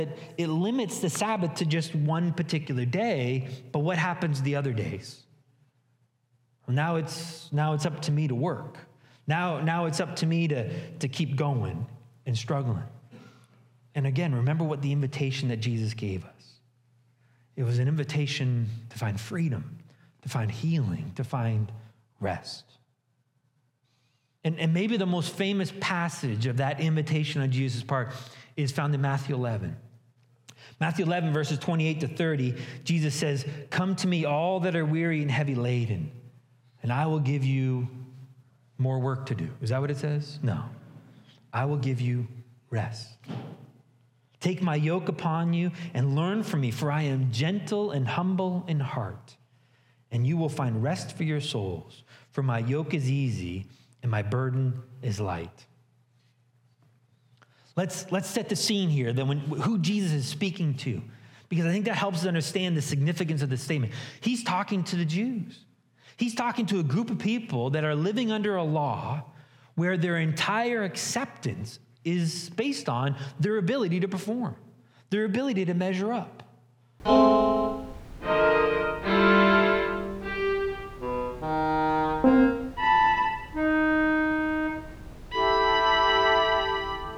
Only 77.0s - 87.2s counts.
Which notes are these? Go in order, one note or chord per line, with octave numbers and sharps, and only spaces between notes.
G#3 A3 C4
D3 F3 A#4 D#5
G3 E4 F4 A4 A5
G4
B2
D#3
A#3 C4
A5 B5
D#4
E4 G4 A4 B5